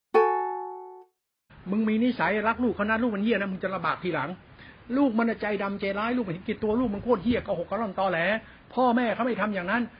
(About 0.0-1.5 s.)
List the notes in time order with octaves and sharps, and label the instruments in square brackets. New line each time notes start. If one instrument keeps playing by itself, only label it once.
[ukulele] F#4 A4 G#5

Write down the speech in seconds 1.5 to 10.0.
มึงมีนิสัยรักลูกเขานะลูกมันเฮี้ยนะมึงจะลำบากทีหลังลูกมันใจดำใจร้ายลูกมันกินตัวลูกมันโคตรเฮี้ยก็หกกระล่อนตอแหลพ่อแม่เขาไม่ทำอย่างนั้น